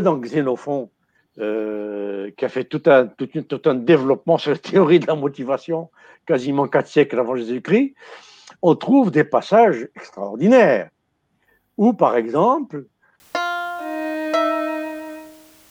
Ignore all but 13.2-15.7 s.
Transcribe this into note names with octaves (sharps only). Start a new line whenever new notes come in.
F4
D#4
E5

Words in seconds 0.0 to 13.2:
dans Xénophon, euh, qui a fait tout un, tout, un développement sur la théorie de la motivation, quasiment quatre siècles avant Jésus-Christ, on trouve des passages extraordinaires où, par exemple,